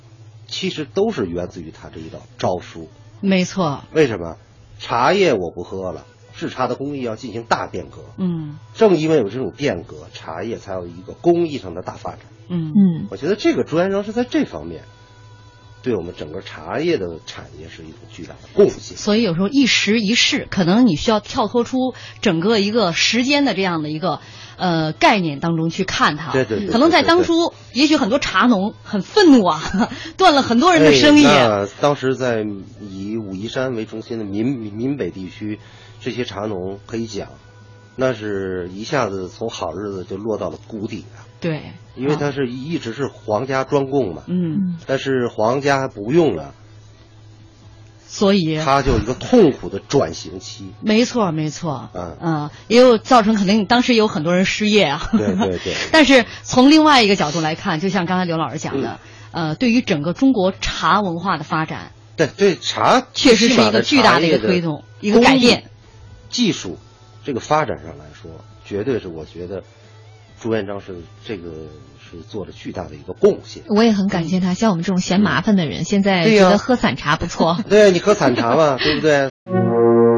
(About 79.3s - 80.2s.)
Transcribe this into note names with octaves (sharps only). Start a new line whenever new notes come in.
A#2 F#3 F#4